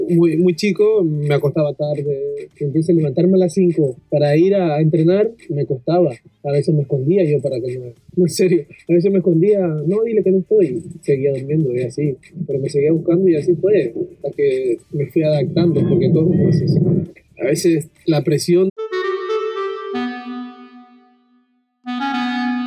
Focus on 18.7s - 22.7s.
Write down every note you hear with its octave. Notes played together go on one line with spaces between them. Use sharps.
A4
F#4
G4
A4
G4
B3
B3
C#4
B3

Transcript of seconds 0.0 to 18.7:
muy, muy chico, me acostaba tarde. Entonces levantarme a las 5 para ir a, entrenar me costaba. A veces me escondía yo para que no... No, en serio. A veces me escondía, no, dile que no estoy. Seguía durmiendo y así. Pero me seguía buscando y así fue. Hasta que me fui adaptando, porque todo es un proceso a veces la presión